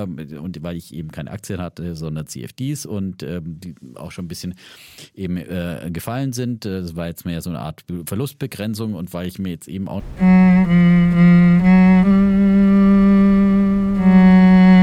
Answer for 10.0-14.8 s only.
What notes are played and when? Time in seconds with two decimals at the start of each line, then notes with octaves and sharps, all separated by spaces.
10.20 F#3
10.68 F3
11.15 F3
11.62 F#3
12.10 G3
14.00 F#3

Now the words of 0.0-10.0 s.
ähm, und weil ich eben keine Aktien hatte, sondern CFDs und ähm, die auch schon ein bisschen eben äh, gefallen sind. Das war jetzt mehr so eine Art Verlustbegrenzung und weil ich mir jetzt eben auch